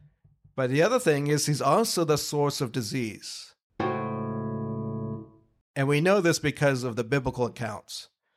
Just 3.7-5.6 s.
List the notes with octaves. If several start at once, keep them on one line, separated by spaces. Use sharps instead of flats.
C#2 A2 F#4 C5 G5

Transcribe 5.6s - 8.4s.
And we know this because of the biblical accounts.